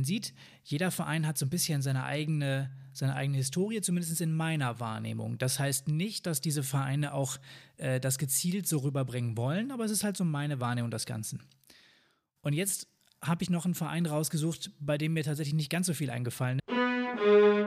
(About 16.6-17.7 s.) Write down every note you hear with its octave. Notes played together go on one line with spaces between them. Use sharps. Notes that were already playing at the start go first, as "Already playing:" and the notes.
B3
G#3